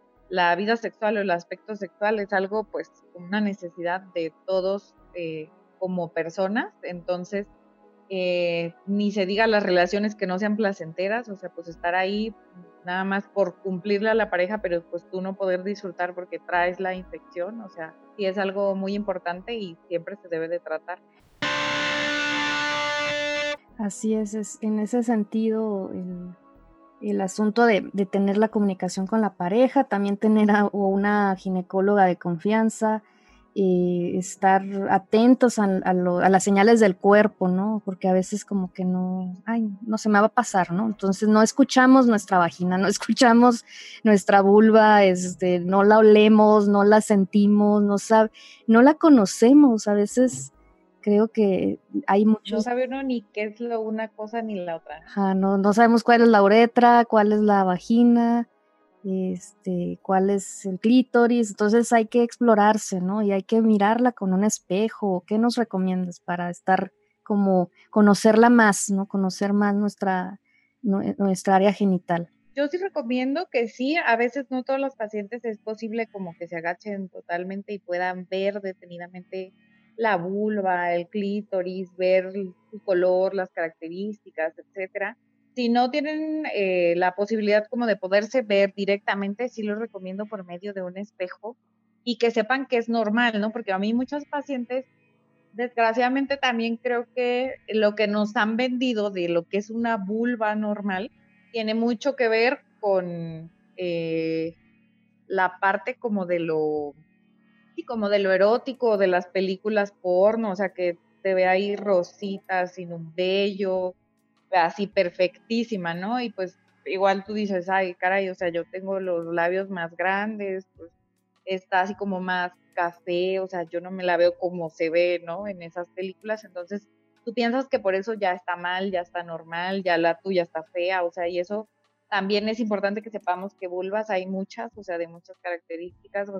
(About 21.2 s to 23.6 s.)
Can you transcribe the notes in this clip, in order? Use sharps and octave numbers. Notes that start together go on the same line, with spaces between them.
D4 C5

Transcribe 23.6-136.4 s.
Así es, es en ese sentido, el el asunto de, tener la comunicación con la pareja, también tener a, una ginecóloga de confianza, eh, estar atentos a, las señales del cuerpo, ¿no? Porque a veces como que no, ay, no se me va a pasar, ¿no? Entonces no escuchamos nuestra vagina, no escuchamos nuestra vulva, este, no la olemos, no la sentimos, no, sabe, no la conocemos, a veces creo que hay muchos... No sabe uno ni qué es lo una cosa ni la otra. Ajá, no, no sabemos cuál es la uretra, cuál es la vagina, este, cuál es el clítoris, entonces hay que explorarse, ¿no? Y hay que mirarla con un espejo. ¿Qué nos recomiendas para estar como conocerla más, ¿no? Conocer más nuestra, nuestra área genital. Yo sí recomiendo que sí, a veces no todos los pacientes es posible como que se agachen totalmente y puedan ver detenidamente la vulva, el clítoris, ver su color, las características, etcétera. Si no tienen eh, la posibilidad como de poderse ver directamente, sí lo recomiendo por medio de un espejo y que sepan que es normal, ¿no? Porque a mí muchos pacientes, desgraciadamente también creo que lo que nos han vendido de lo que es una vulva normal tiene mucho que ver con eh, la parte como de lo y como de lo erótico, de las películas porno, o sea, que te ve ahí rosita, sin un vello, así perfectísima, ¿no? Y pues igual tú dices, ay, caray, o sea, yo tengo los labios más grandes, pues está así como más café, o sea, yo no me la veo como se ve, ¿no? En esas películas, entonces tú piensas que por eso ya está mal, ya está normal, ya la tuya está fea, o sea, y eso también es importante que sepamos que vulvas hay muchas, o sea, de muchas características, o